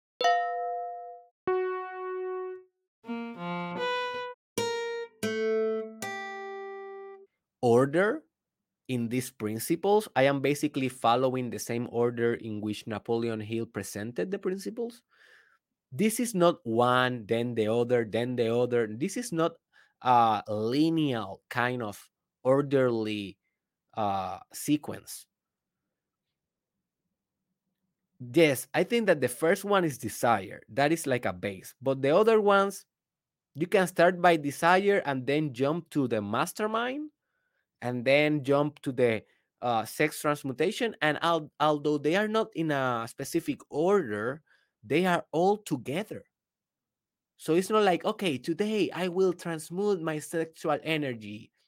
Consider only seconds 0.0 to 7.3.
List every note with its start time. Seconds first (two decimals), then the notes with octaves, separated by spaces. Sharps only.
0.21 B4 F5
1.47 F#4
3.05 A#3
3.38 F3
3.78 B4
4.58 A#4
5.23 A3
6.02 G4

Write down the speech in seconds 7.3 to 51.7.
order in these principles, I am basically following the same order in which Napoleon Hill presented the principles this is not one, then the other, then the other. This is not a linear kind of orderly uh, sequence. Yes, I think that the first one is desire. That is like a base. But the other ones, you can start by desire and then jump to the mastermind and then jump to the uh, sex transmutation. And al- although they are not in a specific order, they are all together. So it's not like, okay, today I will transmute my sexual energy